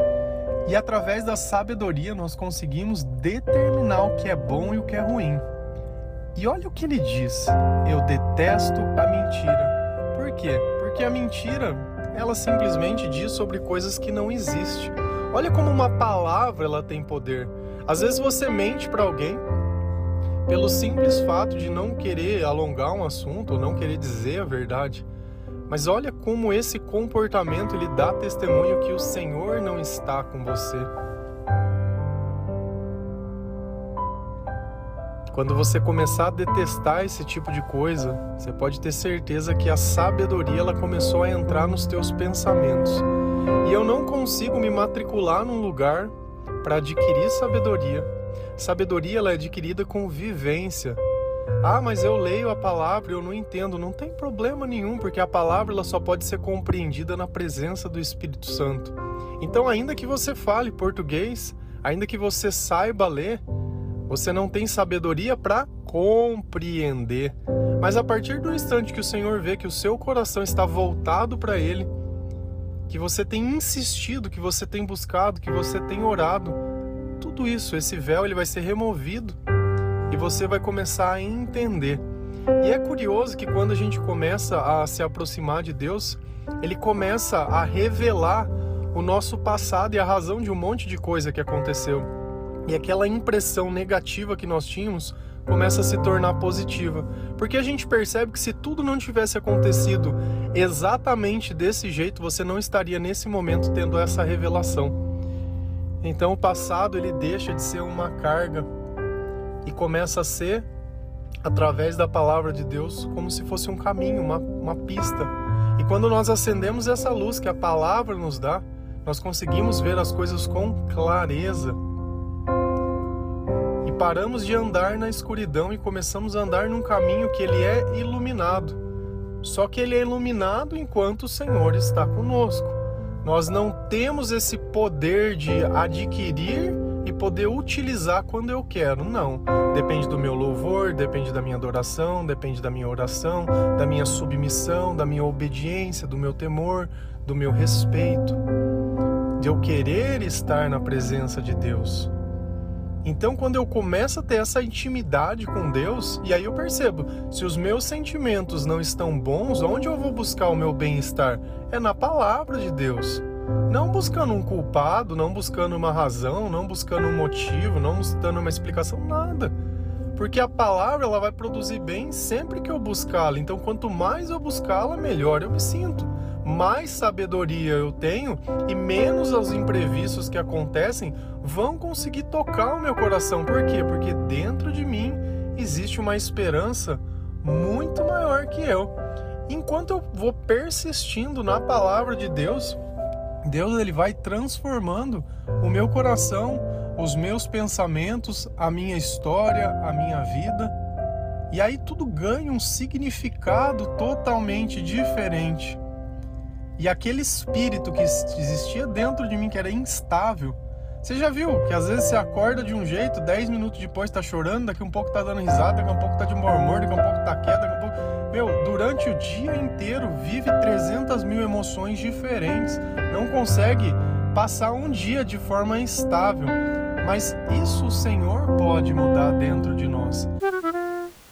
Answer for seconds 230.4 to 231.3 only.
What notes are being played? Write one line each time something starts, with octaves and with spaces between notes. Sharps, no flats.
G4
F#4
E4
F4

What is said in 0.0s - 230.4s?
E através da sabedoria nós conseguimos determinar o que é bom e o que é ruim. E olha o que ele diz: eu detesto a mentira. Por quê? Porque a mentira, ela simplesmente diz sobre coisas que não existem. Olha como uma palavra ela tem poder. Às vezes você mente para alguém pelo simples fato de não querer alongar um assunto ou não querer dizer a verdade. Mas olha como esse comportamento ele dá testemunho que o Senhor não está com você. Quando você começar a detestar esse tipo de coisa, você pode ter certeza que a sabedoria ela começou a entrar nos teus pensamentos. E eu não consigo me matricular num lugar para adquirir sabedoria. Sabedoria ela é adquirida com vivência, ah, mas eu leio a palavra e eu não entendo. Não tem problema nenhum, porque a palavra ela só pode ser compreendida na presença do Espírito Santo. Então, ainda que você fale português, ainda que você saiba ler, você não tem sabedoria para compreender. Mas a partir do instante que o Senhor vê que o seu coração está voltado para Ele, que você tem insistido, que você tem buscado, que você tem orado, tudo isso, esse véu, ele vai ser removido e você vai começar a entender. E é curioso que quando a gente começa a se aproximar de Deus, ele começa a revelar o nosso passado e a razão de um monte de coisa que aconteceu. E aquela impressão negativa que nós tínhamos começa a se tornar positiva, porque a gente percebe que se tudo não tivesse acontecido exatamente desse jeito, você não estaria nesse momento tendo essa revelação. Então o passado ele deixa de ser uma carga e começa a ser através da palavra de Deus como se fosse um caminho, uma, uma pista. E quando nós acendemos essa luz que a palavra nos dá, nós conseguimos ver as coisas com clareza. E paramos de andar na escuridão e começamos a andar num caminho que ele é iluminado. Só que ele é iluminado enquanto o Senhor está conosco. Nós não temos esse poder de adquirir e poder utilizar quando eu quero. Não. Depende do meu louvor, depende da minha adoração, depende da minha oração, da minha submissão, da minha obediência, do meu temor, do meu respeito, de eu querer estar na presença de Deus. Então, quando eu começo a ter essa intimidade com Deus, e aí eu percebo, se os meus sentimentos não estão bons, onde eu vou buscar o meu bem-estar? É na palavra de Deus. Não buscando um culpado, não buscando uma razão, não buscando um motivo, não buscando uma explicação, nada. Porque a palavra ela vai produzir bem sempre que eu buscá-la. Então, quanto mais eu buscá-la, melhor eu me sinto. Mais sabedoria eu tenho e menos os imprevistos que acontecem vão conseguir tocar o meu coração. Por quê? Porque dentro de mim existe uma esperança muito maior que eu. Enquanto eu vou persistindo na palavra de Deus, Deus ele vai transformando o meu coração, os meus pensamentos, a minha história, a minha vida. E aí tudo ganha um significado totalmente diferente. E aquele espírito que existia dentro de mim, que era instável, você já viu que às vezes você acorda de um jeito, 10 minutos depois tá chorando, daqui um pouco tá dando risada, daqui um pouco tá de mau humor, daqui um pouco tá queda, daqui um pouco. Meu, durante o dia inteiro vive 300 mil emoções diferentes, não consegue passar um dia de forma estável. Mas isso o Senhor pode mudar dentro de nós.